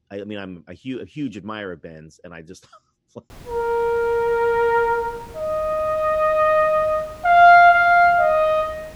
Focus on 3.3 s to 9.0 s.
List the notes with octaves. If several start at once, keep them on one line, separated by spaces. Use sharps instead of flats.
A#4
D#5
F5
F5
D#5